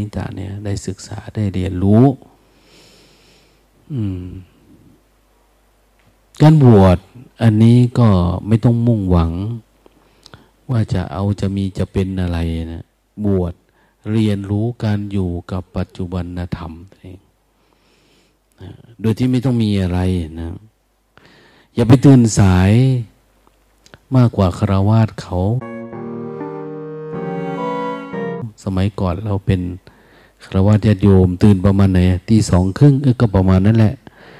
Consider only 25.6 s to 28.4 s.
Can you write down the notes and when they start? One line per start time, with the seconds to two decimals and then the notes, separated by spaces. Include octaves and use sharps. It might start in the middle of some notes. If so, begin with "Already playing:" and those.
25.61 A#2 C#5
25.93 A#2 D#3 G3
26.40 D4
27.13 D2 F3 C#4 G4
27.58 A3 B4
28.13 C#3 F3 G3 A#4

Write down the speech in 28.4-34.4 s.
สมัยก่อนเราเป็นคราวาสญาติโยม ตื่นประมาณไหนตีสองครึ่งก็ประมาณนั้นแหละ